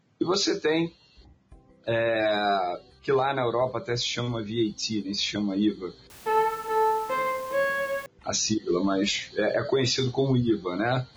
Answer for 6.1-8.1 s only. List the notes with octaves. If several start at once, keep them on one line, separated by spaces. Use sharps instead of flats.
A4
A4
C5
C#5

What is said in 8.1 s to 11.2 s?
a sigla, mas é, é conhecido como IVA, né?